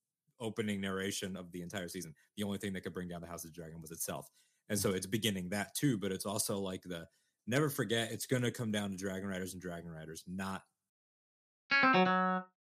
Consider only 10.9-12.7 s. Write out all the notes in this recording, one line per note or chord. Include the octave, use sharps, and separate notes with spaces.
C#4
C4
F#3
F#3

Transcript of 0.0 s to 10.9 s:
opening narration of the entire season. The only thing that could bring down the House of Dragon was itself, and so mm-hmm. it's beginning that too. But it's also like the never forget it's going to come down to Dragon Riders and Dragon Riders, not